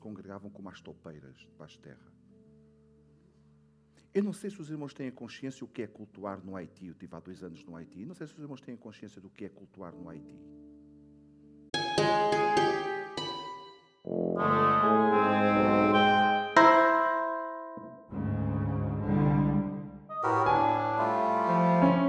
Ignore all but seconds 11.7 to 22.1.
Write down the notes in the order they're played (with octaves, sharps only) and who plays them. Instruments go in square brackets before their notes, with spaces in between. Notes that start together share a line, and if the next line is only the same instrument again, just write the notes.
[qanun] G#5
G#3
G#4
G4
B5
[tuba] F1
[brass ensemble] G1 D3 A3 [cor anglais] G#3
[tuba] A2 [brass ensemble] G#4 G#5
[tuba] G#2 [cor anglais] C4
[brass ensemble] B1
[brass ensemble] G#3 [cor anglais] G5
[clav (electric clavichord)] E4 C5 A#5
[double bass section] D2 G#2 C#3
C2 D3 G3 G#3
[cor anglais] D#5
[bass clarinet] A2 [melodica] F#4 G4 A#4 [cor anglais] B4
[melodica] B3 [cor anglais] D4 [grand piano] G#5
[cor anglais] G3 [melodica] A3 F4
[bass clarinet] F3
[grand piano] C#4